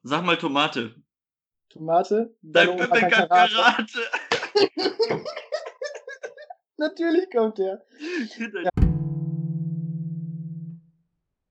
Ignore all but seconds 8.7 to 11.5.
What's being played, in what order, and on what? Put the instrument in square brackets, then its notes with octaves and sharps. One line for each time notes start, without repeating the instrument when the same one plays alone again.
[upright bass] D3 E3